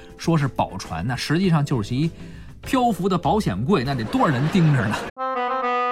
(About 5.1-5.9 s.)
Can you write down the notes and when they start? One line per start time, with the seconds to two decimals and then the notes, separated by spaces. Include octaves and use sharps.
5.19 C4
5.35 B3
5.49 C4
5.62 B3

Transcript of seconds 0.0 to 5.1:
说是宝船，那实际上就是一漂浮的保险柜，那得多少人盯着呢？